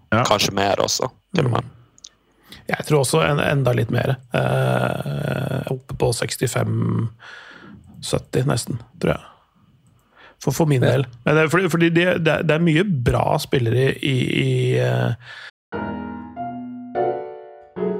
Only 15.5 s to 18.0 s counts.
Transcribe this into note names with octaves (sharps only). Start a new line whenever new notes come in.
E2 G#2 A#4 F#6
B2 F5
F#4 A4 B4 D5 F5 F#5
F#3 A3 E4 G#4